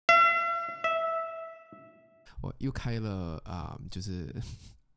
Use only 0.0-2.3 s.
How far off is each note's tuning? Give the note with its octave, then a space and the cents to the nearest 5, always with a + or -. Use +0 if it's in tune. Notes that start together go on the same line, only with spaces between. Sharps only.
E5 +45
E5 -10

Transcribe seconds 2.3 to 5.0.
我又开了啊、呃，就是。